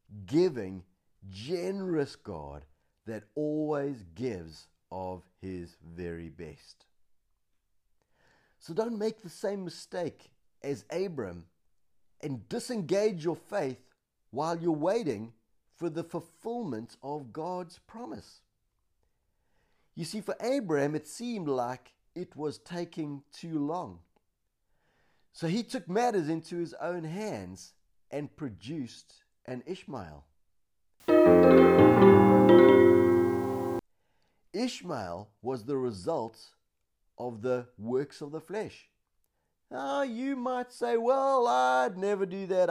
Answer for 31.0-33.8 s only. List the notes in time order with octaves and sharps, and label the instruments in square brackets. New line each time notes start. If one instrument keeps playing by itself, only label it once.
[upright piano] D#4 [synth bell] F4 A#4
[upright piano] F2
[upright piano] C4 [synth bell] A#4
[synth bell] G4
[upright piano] C4 [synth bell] F4 A#4
[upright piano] A#2 [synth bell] D#4 G4
[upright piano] G3
[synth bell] D#4 G4
[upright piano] A#2
C4
[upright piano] C4 [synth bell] F4
[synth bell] G4
[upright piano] G2 [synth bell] F4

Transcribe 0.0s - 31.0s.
giving, generous God that always gives of his very best. So don't make the same mistake as Abram and disengage your faith while you're waiting for the fulfillment of God's promise. You see, for Abraham, it seemed like it was taking too long. So he took matters into his own hands and produced an Ishmael.